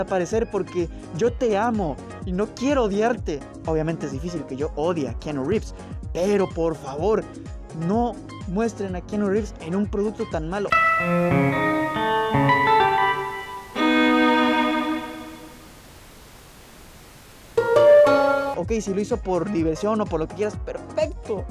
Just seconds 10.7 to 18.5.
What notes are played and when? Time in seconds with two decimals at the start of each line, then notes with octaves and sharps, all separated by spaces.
10.72 E5
11.00 F3
11.31 C#3
11.52 D#4
11.96 A3
12.34 C#3
12.49 B5
12.67 A4
12.80 G4
12.98 B5
13.76 B3 D#4
17.58 A#4
17.76 D5
18.07 C#4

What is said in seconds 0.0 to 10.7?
aparecer porque yo te amo y no quiero odiarte. Obviamente es difícil que yo odie a Keanu Reeves, pero por favor, no muestren a Keanu Reeves en un producto tan malo.